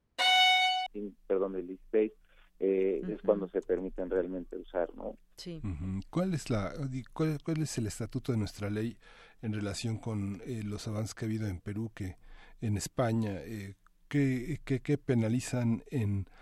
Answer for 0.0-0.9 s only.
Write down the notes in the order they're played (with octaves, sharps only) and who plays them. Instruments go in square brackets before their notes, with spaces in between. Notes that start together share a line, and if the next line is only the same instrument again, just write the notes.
[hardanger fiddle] F#5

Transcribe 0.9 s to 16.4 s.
fin, perdón, del 16 eh, es cuando se permiten realmente usar, ¿no? Sí. ¿Cuál es la di- cuál, cuál es el estatuto de nuestra ley en relación con eh, los avances que ha habido en Perú que en España eh, qué, qué, qué penalizan en